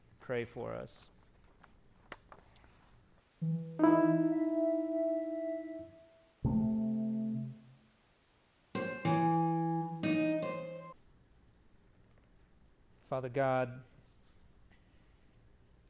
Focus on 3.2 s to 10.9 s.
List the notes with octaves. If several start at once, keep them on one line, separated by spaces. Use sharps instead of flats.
E3
D#4 E4
E5
C3 A3
C5
E3
D#4
C5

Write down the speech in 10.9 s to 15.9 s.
Father God,